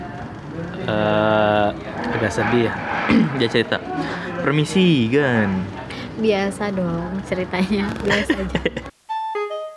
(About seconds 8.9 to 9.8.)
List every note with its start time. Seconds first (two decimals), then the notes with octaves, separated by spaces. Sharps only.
9.09 A5
9.35 G#4
9.50 D#5